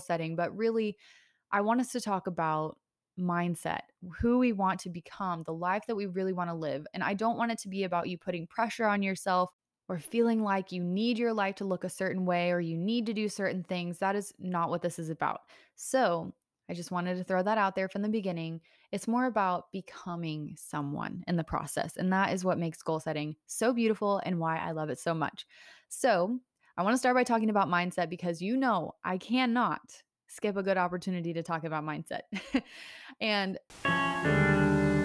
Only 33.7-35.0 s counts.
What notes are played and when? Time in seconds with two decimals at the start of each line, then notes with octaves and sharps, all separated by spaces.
33.85 F3 C#4 C#5 E5
34.25 D#2 D3 G3 G#3 D4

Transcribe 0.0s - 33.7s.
setting, but really, I want us to talk about mindset, who we want to become, the life that we really want to live. And I don't want it to be about you putting pressure on yourself or feeling like you need your life to look a certain way or you need to do certain things. That is not what this is about. So, I just wanted to throw that out there from the beginning. It's more about becoming someone in the process. And that is what makes goal setting so beautiful and why I love it so much. So, I want to start by talking about mindset because you know I cannot skip a good opportunity to talk about mindset. and